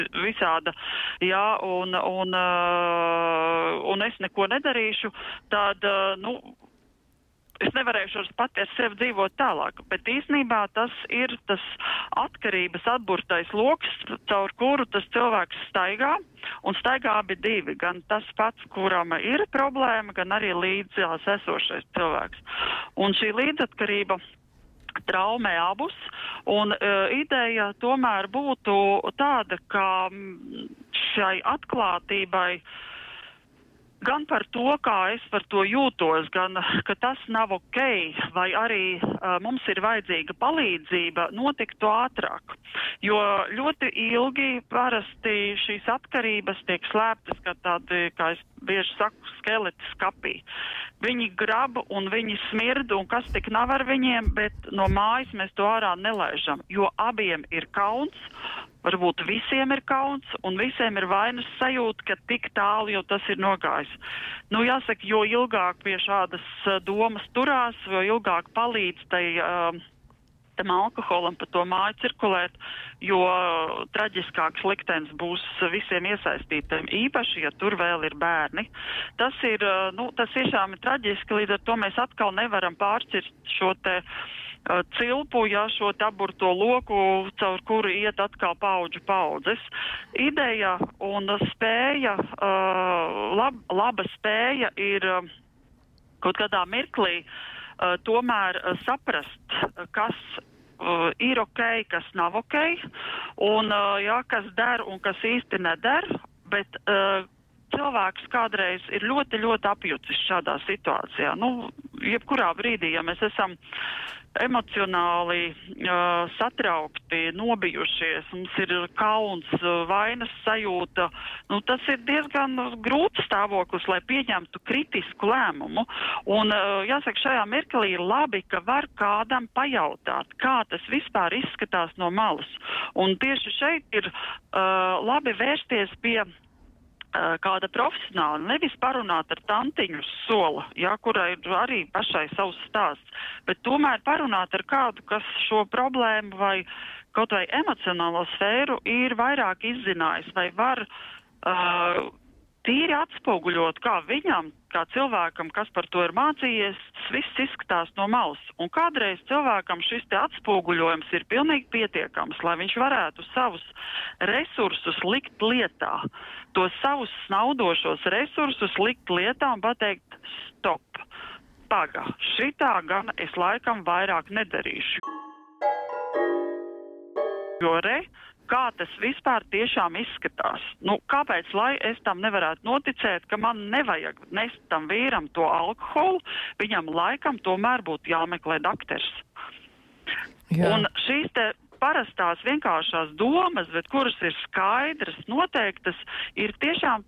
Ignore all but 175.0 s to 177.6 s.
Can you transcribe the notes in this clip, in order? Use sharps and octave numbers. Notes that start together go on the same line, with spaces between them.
D#4 C#6
B4 D5 F5 G5 G#5
B4 B5
D4 F4 G4 A4 D5 D#5
G4 A4 D5 D#5 G5